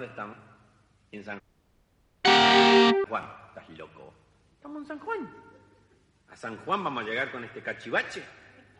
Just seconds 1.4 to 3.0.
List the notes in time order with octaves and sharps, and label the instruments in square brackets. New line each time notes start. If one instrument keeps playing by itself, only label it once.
[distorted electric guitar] A#3 F#5 [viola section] G4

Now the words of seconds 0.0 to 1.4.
estamos? En San